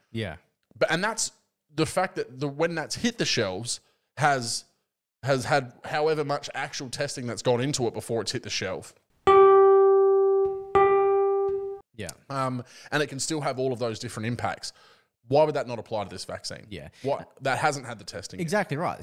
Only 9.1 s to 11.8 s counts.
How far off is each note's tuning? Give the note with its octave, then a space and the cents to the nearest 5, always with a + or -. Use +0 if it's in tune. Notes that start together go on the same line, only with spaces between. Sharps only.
G4 -10
G4 +10